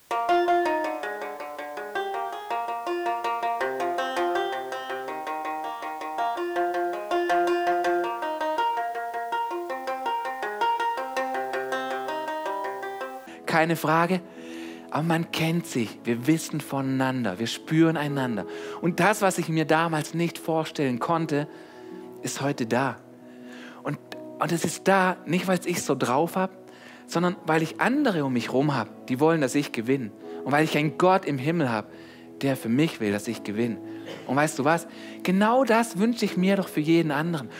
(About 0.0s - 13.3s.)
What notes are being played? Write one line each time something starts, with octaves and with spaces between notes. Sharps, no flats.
A#3
F4
F4
D#4
D3
G#3
D3
D3
D3
G#3
G4
A#3
G#4
A#3
A#3
F4
A#3
A#3
A#3
C3
F3
C4
F3
G4
C3
C4
C3
D#3
D#3
D#3
A#3
D#3
D#3
A#3
F4
F3
F3
G#3
F4
F3
F4
F3
F3
A#3
D#4
D#4
A#4
A#3
A#3
A#3
A#4
F4
C4
C4
A#4
C4
G#3
A#4
A#4
C4
C4
C3
C3
C4
C3
D#4
D#4
G3
C3
G4
C4